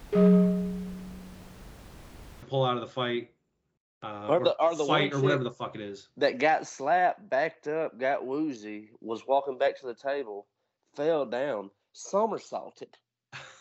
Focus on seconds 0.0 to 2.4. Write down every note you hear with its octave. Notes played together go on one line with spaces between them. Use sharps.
F#3 G#4